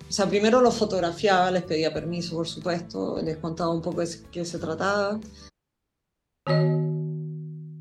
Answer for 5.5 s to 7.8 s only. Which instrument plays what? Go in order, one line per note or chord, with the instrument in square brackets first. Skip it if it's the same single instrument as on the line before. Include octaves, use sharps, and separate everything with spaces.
[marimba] D#3 B3 F#4 C#5 D#5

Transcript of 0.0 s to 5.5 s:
O sea, primero los fotografiaba, les pedía permiso, por supuesto, les contaba un poco de qué se trataba.